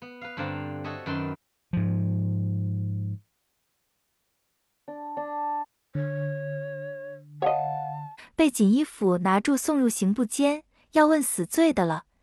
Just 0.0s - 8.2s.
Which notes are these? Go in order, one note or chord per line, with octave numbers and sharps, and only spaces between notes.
B3
B4 F5
G2 D3 C4 F5 A5 A#5
F#4 A4 C#5 D#5 E5
F#2 D#3 B4 A5 C6
G#2 F3
D4
D4
D3 C#5
C#5 D#5 F5 F#5 A5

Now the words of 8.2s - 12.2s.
被锦衣府拿住送入刑部监，要问死罪的了。